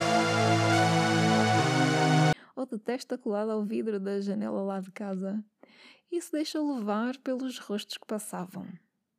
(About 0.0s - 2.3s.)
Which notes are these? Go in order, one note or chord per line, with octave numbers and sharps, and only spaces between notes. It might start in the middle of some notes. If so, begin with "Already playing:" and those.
Already playing: A2 E3 F5
F#5
C3 D#3